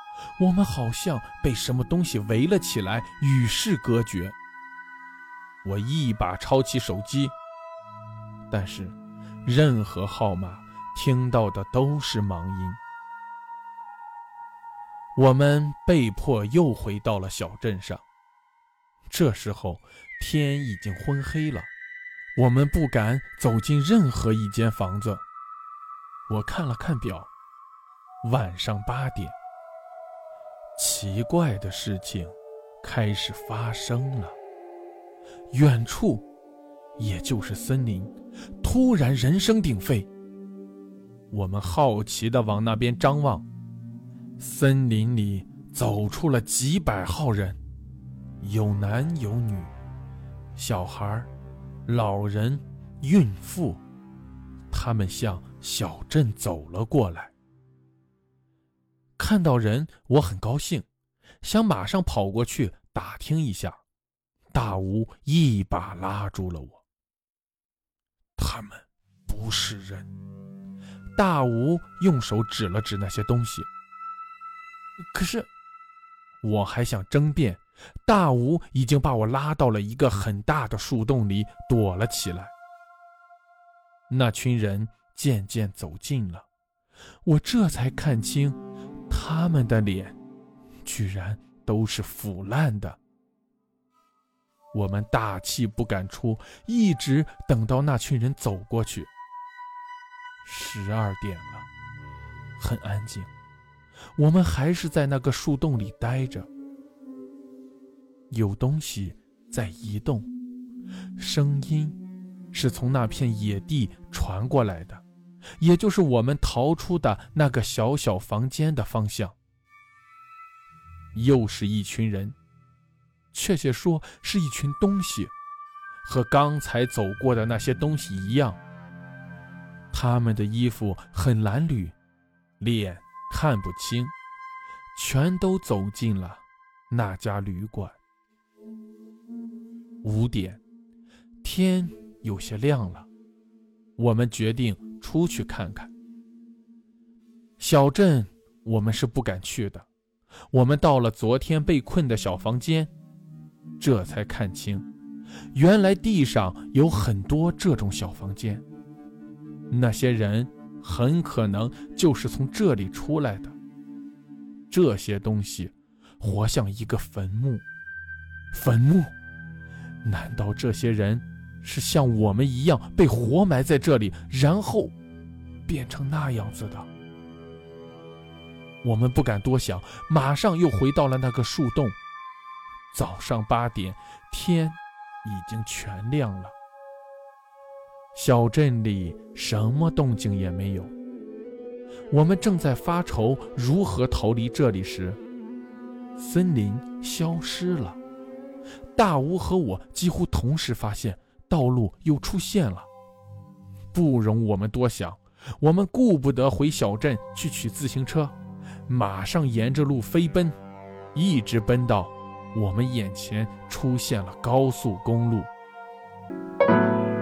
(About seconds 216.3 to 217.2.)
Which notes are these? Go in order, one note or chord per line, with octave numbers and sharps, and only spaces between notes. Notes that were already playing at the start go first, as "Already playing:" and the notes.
Already playing: F#3 C#4 E4
C#5
A2 F#3 B3 B4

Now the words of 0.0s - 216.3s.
我们好像被什么东西围了起来，与世隔绝。我一把抄起手机，但是任何号码听到的都是忙音。我们被迫又回到了小镇上。这时候天已经昏黑了，我们不敢走进任何一间房子。我看了看表，晚上八点。奇怪的事情开始发生了。远处，也就是森林，突然人声鼎沸。我们好奇地往那边张望，森林里走出了几百号人，有男有女，小孩、老人、孕妇，他们向小镇走了过来。看到人，我很高兴，想马上跑过去打听一下。大吴一把拉住了我。他们不是人。大吴用手指了指那些东西。可是，我还想争辩，大吴已经把我拉到了一个很大的树洞里躲了起来。那群人渐渐走近了，我这才看清，他们的脸，居然都是腐烂的。我们大气不敢出，一直等到那群人走过去。十二点了，很安静。我们还是在那个树洞里待着。有东西在移动，声音是从那片野地传过来的，也就是我们逃出的那个小小房间的方向。又是一群人，确切说是一群东西，和刚才走过的那些东西一样。他们的衣服很褴褛，脸。看不清，全都走进了那家旅馆。五点，天有些亮了，我们决定出去看看。小镇我们是不敢去的。我们到了昨天被困的小房间，这才看清，原来地上有很多这种小房间。那些人。很可能就是从这里出来的。这些东西活像一个坟墓，坟墓？难道这些人是像我们一样被活埋在这里，然后变成那样子的？我们不敢多想，马上又回到了那个树洞。早上八点，天已经全亮了。小镇里什么动静也没有。我们正在发愁如何逃离这里时，森林消失了。大吴和我几乎同时发现道路又出现了。不容我们多想，我们顾不得回小镇去取自行车，马上沿着路飞奔，一直奔到我们眼前出现了高速公路。